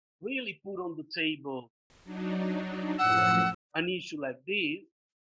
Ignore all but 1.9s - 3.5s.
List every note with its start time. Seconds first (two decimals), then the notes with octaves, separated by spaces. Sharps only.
2.04 F#3 D4 D#4
2.99 F#2 A2 F3 F#5 E6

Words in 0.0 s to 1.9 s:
really put on the table